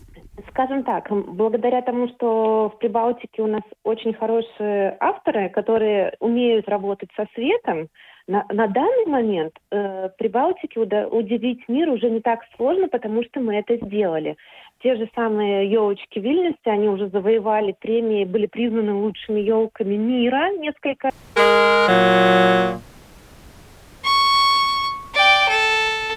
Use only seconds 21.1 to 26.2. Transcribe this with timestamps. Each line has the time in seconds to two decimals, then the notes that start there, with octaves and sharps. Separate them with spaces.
21.37 G#3 A#4
21.88 A#2 F#3
24.05 C#6
25.14 D5 G5
25.48 A4